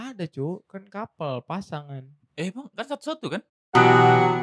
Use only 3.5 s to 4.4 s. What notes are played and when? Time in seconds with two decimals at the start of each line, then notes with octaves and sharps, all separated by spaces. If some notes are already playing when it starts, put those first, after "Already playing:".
3.75 B2 E3 F#3 G4 F#5